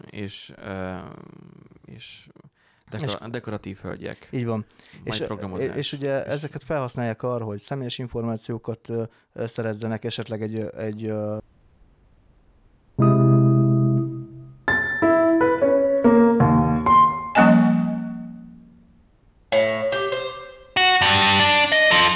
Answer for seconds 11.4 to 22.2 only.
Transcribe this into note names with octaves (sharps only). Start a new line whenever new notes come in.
C3 G#3 E4 D#6
A6
E4
B4
C#4
A#3
D#2
C6
F3 G3 A#3 C#4 D#5 G#5
A2
G4
C5
F#4
G2
D4
D#5
F4 A4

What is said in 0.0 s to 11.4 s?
és, ö, és, dekora, dekoratív hölgyek. Így van. Majd És, programozás. és ugye ezeket felhasználják arra, hogy személyes információkat szerezzenek, esetleg egy, egy